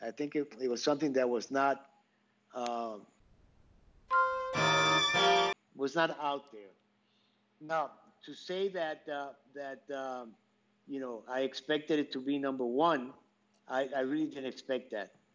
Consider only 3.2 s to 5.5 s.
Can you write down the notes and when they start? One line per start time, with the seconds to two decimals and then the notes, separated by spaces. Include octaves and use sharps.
4.11 C5 C6 F6
4.55 D#2 A2 D#3 D6 A6
5.14 F3 G3 A#3